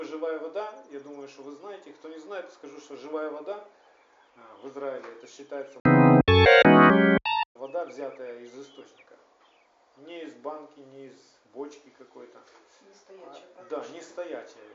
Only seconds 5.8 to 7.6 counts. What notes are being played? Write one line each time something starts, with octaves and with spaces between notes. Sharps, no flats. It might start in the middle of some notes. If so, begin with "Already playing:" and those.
C#3 E3 B3 C4 D#4
F#2 A4 G#5 A5 C#6
A#4 C5 C#5 F5 F#5
E3 G#3 B3 C#4 D#4 F#4
F#3 G#3 C#4 G4
A5 A#5